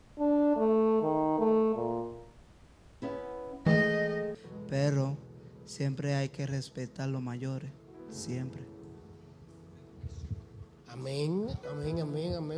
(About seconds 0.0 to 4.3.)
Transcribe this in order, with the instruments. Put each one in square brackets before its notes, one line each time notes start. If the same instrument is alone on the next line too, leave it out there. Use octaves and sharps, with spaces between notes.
[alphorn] D4
A3
D#3
A3
A#2
[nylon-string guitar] B3 C#4 E4
[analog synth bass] E3 [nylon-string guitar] G#3 A3 G5 [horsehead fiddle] D#5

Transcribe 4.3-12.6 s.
pero siempre hay que respetar a los mayores, siempre. Amén, amén, amén, amén.